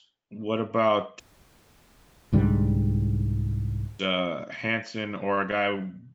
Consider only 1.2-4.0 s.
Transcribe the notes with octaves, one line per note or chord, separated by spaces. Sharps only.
C2 G#2 D3 G3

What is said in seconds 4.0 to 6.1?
uh, Hanson or a guy